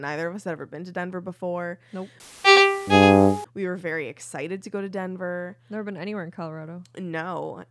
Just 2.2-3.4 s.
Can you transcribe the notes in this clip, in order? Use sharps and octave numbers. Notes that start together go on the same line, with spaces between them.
G4
G2 G#4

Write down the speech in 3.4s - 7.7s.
We were very excited to go to Denver. Never been anywhere in Colorado. No.